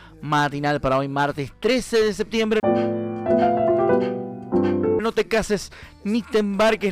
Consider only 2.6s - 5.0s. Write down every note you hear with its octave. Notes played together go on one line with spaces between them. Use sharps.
A2 F3 B3 D5
A2 F3 B3 E5
F5
E5
F4
G4
B2 G3 B3 B4
G2 F3 C4
A4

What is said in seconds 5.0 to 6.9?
No te cases ni te embarques.